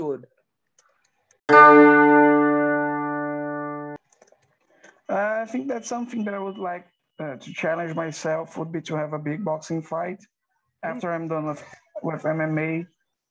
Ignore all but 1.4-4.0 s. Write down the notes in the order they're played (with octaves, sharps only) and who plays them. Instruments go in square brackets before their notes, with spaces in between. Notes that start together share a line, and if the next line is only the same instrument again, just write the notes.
[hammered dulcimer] D3 D4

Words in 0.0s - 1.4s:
ouro.